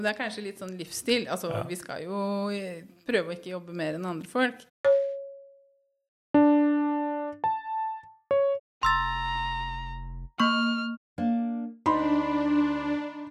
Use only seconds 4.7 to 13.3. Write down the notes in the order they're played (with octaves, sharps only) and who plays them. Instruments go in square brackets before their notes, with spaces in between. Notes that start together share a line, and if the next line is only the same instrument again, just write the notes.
[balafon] C#5
[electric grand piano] D4
A5
C#5
[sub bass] F1 [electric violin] A#5 [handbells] C6 E6 A6
[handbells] A#3 C#6 [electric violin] F6
[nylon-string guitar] A#3 D4
[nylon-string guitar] D2 [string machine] D4 [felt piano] D#4 B5 C6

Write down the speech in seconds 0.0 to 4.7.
Det er kanskje litt sånn livsstil. Altså, Vi skal jo prøve å ikke jobbe mer enn andre folk.